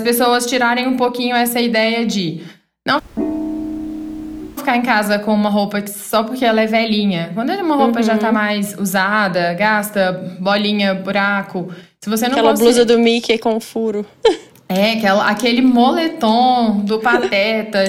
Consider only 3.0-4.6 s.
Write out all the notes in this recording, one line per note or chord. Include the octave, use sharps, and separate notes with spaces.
A3 C#4 D#4 F#4